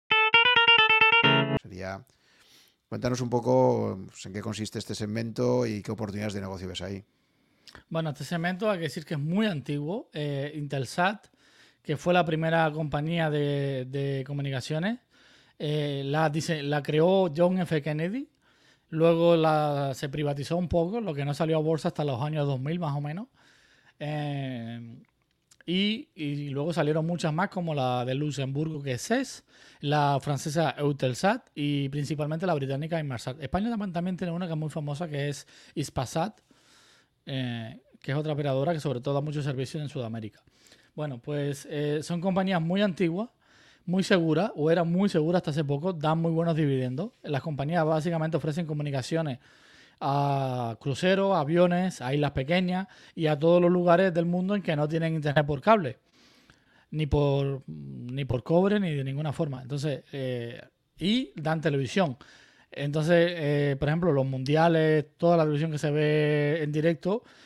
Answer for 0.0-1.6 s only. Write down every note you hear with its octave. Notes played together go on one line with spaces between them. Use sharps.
A4
A#4
B4
A#4
A#4
A4
A4
A4
A#4
C#3 E3 A3 A#4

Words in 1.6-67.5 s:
Sería. Cuéntanos un poco pues, en qué consiste este segmento y qué oportunidades de negocio ves ahí. Bueno, este segmento hay que decir que es muy antiguo. Intelsat, que fue la primera compañía de comunicaciones, eh, la, la creó John F. Kennedy. Luego la, se privatizó un poco, lo que no salió a bolsa hasta los años 2000 más o menos. Eh, y, luego salieron muchas más, como la de Luxemburgo, que es CES, la francesa Eutelsat y principalmente la británica Inmarsat. España también tiene una que es muy famosa, que es Ispasat, eh, que es otra operadora que sobre todo da muchos servicios en Sudamérica. Bueno, pues son compañías muy antiguas muy segura, o era muy segura hasta hace poco, dan muy buenos dividendos. Las compañías básicamente ofrecen comunicaciones a cruceros, aviones, a islas pequeñas y a todos los lugares del mundo en que no tienen internet por cable, ni por, ni por cobre, ni de ninguna forma. Entonces, eh, y dan televisión. Entonces, eh, por ejemplo, los mundiales, toda la televisión que se ve en directo,